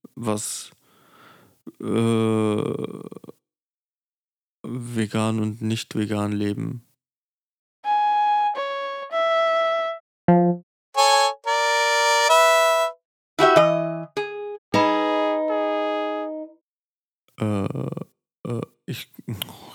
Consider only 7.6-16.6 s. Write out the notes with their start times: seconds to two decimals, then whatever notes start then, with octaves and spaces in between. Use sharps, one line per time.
7.85 G#5
8.56 C#5
9.12 E5
10.28 F3
10.97 A4 C#5 G#5
11.47 A#4 D5
12.30 B4 E5
13.39 E4 F#4 G4 E5
13.56 E3 D#5
14.17 G#4
14.74 D#4 G#4 B4 D#5 B5
15.50 G#4